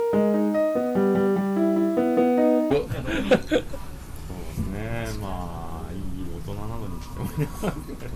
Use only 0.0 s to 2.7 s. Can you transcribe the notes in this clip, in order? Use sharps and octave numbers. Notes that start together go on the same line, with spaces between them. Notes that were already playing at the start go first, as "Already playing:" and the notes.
Already playing: A#4
G#3
D#4
D#5
B3
G3
G3
G3
E4
E4
B3
B3
D#4